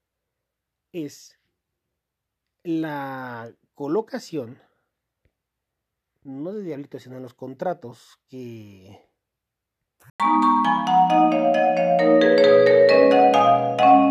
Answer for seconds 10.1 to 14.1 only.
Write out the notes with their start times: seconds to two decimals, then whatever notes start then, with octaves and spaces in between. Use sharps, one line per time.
10.20 G#3 B3 D#4 A#5 C#6
10.42 A#5 C#6
10.65 F3 G#5 B5
10.87 F#5 A#5
11.10 A#3 D#4 D#5 F#5
11.32 C#5 F5
11.54 F3 D#5 F#5
11.77 C#5 F5
11.99 A#3 D#4 A#4 C#5
12.21 G#4 B4
12.38 C#5
12.44 B2 G#4 B4
12.66 A#4 C#5
12.89 G#3 C#4 B4 D#5
13.11 D#5 F#5
13.34 B2 F5 G#5
13.79 G#3 C#4 D#5 F#5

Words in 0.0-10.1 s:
es la colocación, no de diablitos, sino en los contratos que,